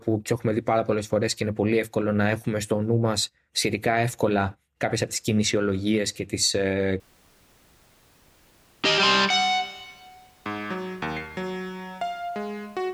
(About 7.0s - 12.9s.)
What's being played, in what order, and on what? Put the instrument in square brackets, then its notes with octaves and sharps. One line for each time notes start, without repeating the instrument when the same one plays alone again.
[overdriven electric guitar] G4 D#5
G3 C6
F#5
[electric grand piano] G#2
F#3
D#2
C7
F#3
F5
G#3
F#4